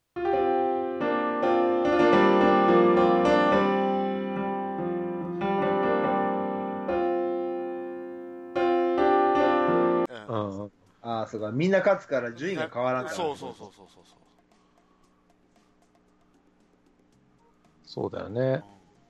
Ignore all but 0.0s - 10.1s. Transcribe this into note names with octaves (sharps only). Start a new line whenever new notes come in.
F4
G4
C4 F4
A#3 D4
C4 F4
D4
F4
A#3 D4
G3 C4
A#3 D4
F3 A#3
C4 F4
A#3 D4
G3 C4
G3
F3
F3
G3
D4
G3 C4
A#3 D4
G3 C4
C4 F4
C4 F4
D4 G4
D4
C4 F4
F3 A#3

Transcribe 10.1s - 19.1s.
ううんん。ああ、そうか。みんな勝つから順位が変わらんから。そうそうそうそうそうそう。そうだよね。